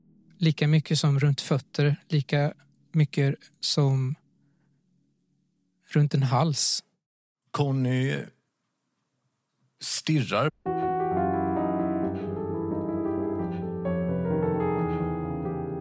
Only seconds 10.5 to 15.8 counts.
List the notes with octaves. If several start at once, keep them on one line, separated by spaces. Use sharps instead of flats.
E3 F#4
F#4
E3
G4
F#2
F4
F#2 E4
F#2 D#4
F#2 E4
G2 G4
G#4
E3
A4
E3
E4
G2 D#4
E4
E3 G#4
G4
G2 G#4
G#4
F2 G4
F2 A4
F2 C#5
C3 B4
A#4
D#3
A4
D#3
G#4
E2
E2
C#3
E2 G4